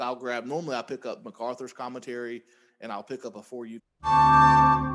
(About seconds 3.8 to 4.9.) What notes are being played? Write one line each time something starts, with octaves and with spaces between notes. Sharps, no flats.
D2 C4 A5 C#6 D6 G6